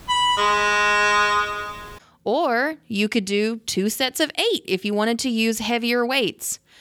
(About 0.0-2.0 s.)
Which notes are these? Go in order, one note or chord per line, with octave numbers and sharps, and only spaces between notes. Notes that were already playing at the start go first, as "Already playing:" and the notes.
B5
G#3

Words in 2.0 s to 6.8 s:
or you could do two sets of eight if you wanted to use heavier weights.